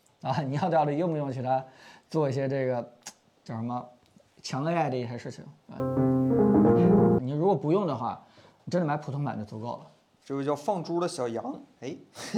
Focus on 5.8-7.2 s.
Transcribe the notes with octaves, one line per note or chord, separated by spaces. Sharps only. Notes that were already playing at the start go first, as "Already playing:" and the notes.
Already playing: C3 C4
C3 C4
A#3
G#3
G3
G#2 G#3
A#2 A#3
F3
G3
G#3
A#2 A#3